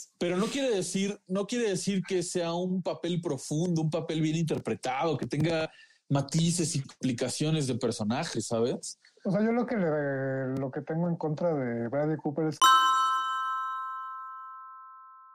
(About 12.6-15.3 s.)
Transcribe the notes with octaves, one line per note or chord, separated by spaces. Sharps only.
C6 E6 G6